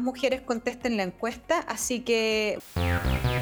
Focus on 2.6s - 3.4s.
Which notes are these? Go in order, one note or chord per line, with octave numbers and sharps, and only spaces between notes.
F2
C2
B2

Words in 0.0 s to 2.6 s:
mujeres contesten la encuesta. Así que,